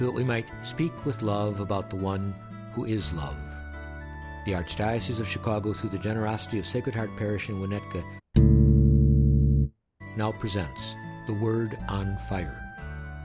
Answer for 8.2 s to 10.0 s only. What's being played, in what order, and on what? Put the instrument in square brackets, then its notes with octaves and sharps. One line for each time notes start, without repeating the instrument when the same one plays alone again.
[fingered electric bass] C#2 A2